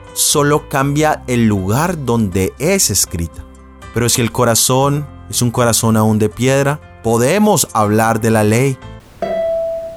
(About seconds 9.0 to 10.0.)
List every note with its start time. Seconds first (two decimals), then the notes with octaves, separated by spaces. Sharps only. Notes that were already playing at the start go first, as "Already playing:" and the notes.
9.22 E5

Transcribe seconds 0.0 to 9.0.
solo cambia el lugar donde es escrita. Pero si el corazón es un corazón aún de piedra, podemos hablar de la ley,